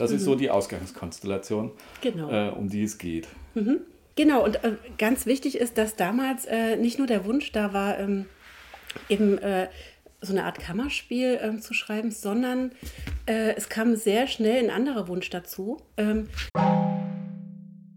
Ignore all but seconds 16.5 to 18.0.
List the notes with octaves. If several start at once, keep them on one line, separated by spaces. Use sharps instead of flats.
E3 G3 G5 G#5 A#5